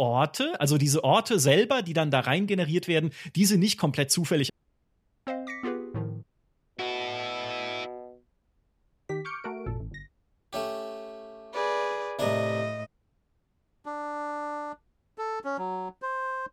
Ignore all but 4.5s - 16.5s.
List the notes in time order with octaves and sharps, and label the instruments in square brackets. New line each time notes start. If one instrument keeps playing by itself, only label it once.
[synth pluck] C4 C5 D#5 F5
D6 A#6 B6 C#7
B3 F4 G4 G#4 B4
A2 D#3 F3
[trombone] B2 [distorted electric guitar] E4 A4 [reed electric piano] F#4
[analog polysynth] D#3 G4 B6
C#6 D6 F6 G6 C#7 D7
A3 F#4 A#4 D7
G#1 F2 A#2 A4
A1
G1 A#6
[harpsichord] A3 C#4 G4
[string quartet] G#4 B4 D5
[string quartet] A2 D#5 [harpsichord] C3 D4 A#4
[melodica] D4
A4
C#4
F#3
C5